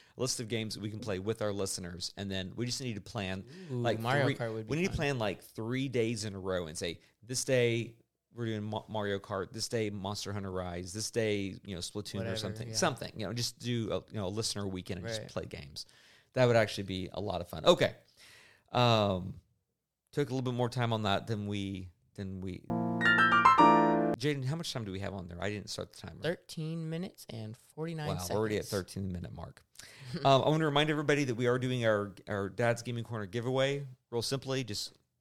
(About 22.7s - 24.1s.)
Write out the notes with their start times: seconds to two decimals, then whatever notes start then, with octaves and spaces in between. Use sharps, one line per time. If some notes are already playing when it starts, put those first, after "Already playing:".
Already playing: A#2 F3 A#3 E4
23.01 A#6
23.05 F6 A6
23.18 E6 G6
23.32 D6 F6
23.45 C6 E6
23.58 E3 A3 D4 F4 A#5 D6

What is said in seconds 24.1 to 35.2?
Jaden, how much time do we have on there? I didn't start the timer. 13 minutes and 49 Wow, seconds. already at 13 minute mark. um, I want to remind everybody that we are doing our our Dad's Gaming Corner giveaway. Real simply, just